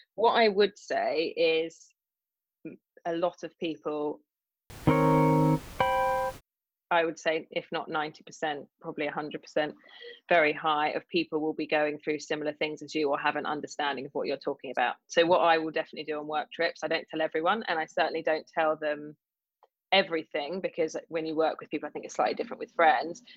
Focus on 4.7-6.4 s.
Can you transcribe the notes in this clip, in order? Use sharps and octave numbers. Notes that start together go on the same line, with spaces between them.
D#3 C4 A#4 C#5
C5 G5 B5